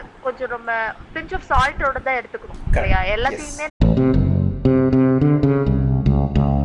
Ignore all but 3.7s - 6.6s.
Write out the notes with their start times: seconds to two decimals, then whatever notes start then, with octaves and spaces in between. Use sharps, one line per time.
3.81 A1
3.97 C3
4.14 F#1
4.65 C3
4.93 C3
5.21 D3
5.43 C#3
5.66 C2
6.06 C#2
6.35 C#2